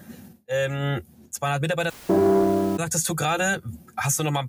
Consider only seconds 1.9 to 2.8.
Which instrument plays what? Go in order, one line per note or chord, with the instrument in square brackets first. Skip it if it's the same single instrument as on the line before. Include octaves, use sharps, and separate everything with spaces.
[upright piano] G2 G3 E4 G4 D5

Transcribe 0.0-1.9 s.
Ähm, 200 Mitarbeiter